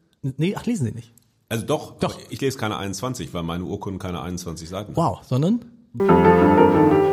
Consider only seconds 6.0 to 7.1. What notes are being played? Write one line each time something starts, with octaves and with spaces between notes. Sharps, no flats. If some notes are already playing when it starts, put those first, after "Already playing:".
Already playing: G3
F2
F3 A4
G2
F2 A#4
D#3 A4
G4